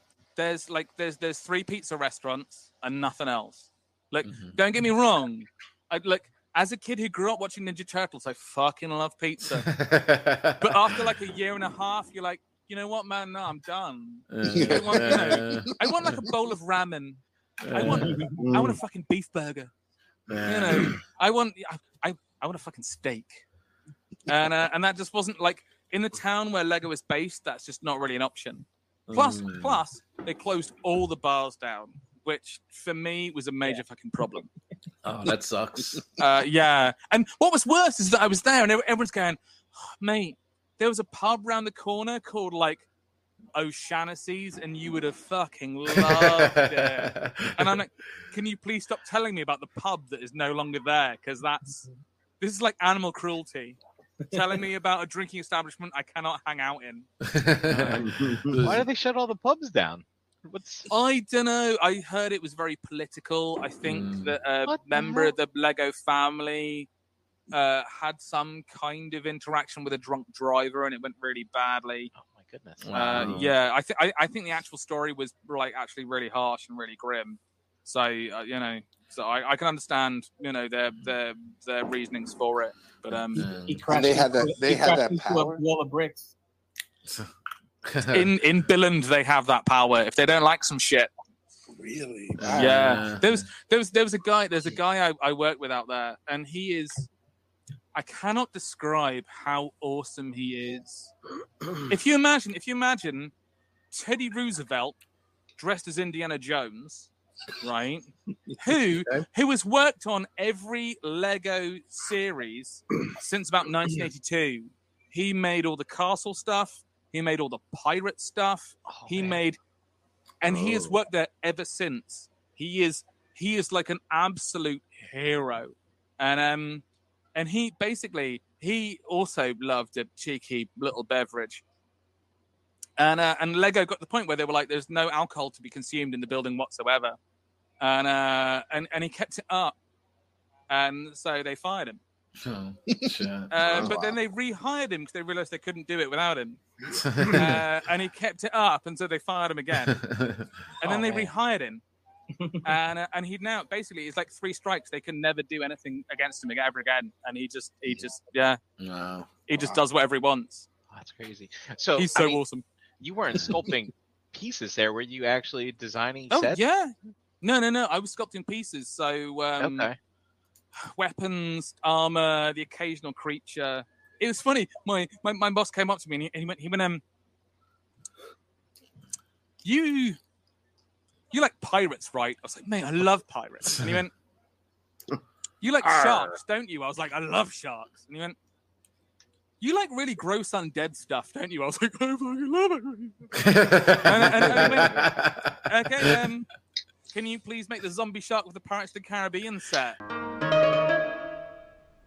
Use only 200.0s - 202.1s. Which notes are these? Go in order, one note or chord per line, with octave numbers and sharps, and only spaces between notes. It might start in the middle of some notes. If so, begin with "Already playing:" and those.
Already playing: G#2
A#3
D#3 C#5
D#5
C#5
D#3 D#5
E4